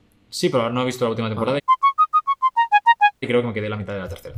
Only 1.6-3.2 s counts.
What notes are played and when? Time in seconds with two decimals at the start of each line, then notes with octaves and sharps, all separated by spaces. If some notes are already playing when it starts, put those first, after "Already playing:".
1.68 C6
1.83 C#6
1.98 D#6
2.13 D#6
2.27 C#6
2.42 C6
2.57 A#5
2.72 G#5
2.86 A#5
3.01 G#5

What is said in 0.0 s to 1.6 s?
Sí, pero no he visto la última temporada Ah.